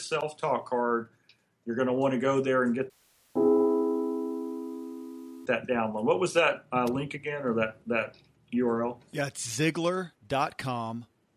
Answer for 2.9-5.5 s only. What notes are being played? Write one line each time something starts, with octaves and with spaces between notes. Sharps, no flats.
C4 E4 G#4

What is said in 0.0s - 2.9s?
self talk card, you're going to want to go there and get